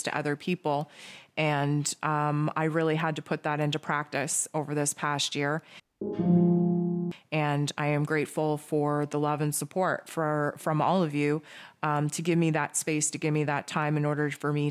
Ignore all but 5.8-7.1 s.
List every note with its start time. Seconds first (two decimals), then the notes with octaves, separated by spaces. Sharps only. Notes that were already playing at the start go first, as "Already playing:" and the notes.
6.01 G#3
6.19 F3